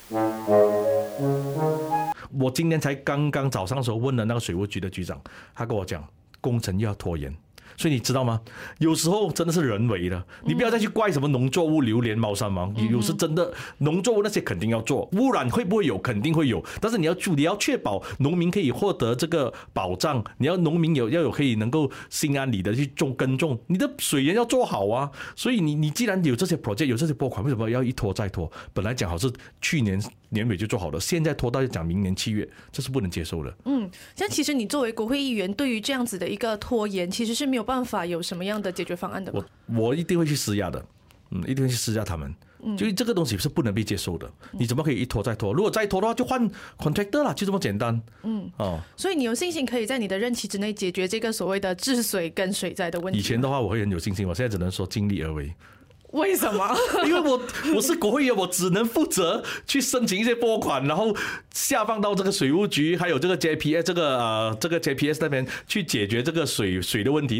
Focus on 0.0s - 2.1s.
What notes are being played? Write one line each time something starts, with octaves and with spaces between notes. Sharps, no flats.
A2
G#2 D#5
C#5
C#3
D#3
G#5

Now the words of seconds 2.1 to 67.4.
我今天才刚刚早上的时候问了那个水务局的局长，他跟我讲工程又要拖延。所以你知道吗？有时候真的是人为的，你不要再去怪什么农作物、榴莲、猫山王。有时真的农作物那些肯定要做，污染会不会有？肯定会有。但是你要注，你要确保农民可以获得这个保障。你要农民有要有可以能够心安理得去种耕种，你的水源要做好啊。所以你你既然有这些 project，有这些拨款，为什么要一拖再拖？本来讲好是去年年尾就做好了，现在拖到讲明年七月，这是不能接受的。嗯，像其实你作为国会议员，对于这样子的一个拖延，其实是没有办法有什么样的解决方案的？我我一定会去施压的，嗯，一定会去施压他们。嗯，就这个东西是不能被接受的。你怎么可以一拖再拖？如果再拖的话，就换 contractor 了，就这么简单。嗯，哦，所以你有信心可以在你的任期之内解决这个所谓的治水跟水灾的问题？以前的话，我会很有信心，我现在只能说尽力而为。为什么？因为我我是国会议员，我只能负责去申请一些拨款，然后 下放到这个水务局，还有这个 JPS 这个呃这个 JPS 那边去解决这个水水的问题。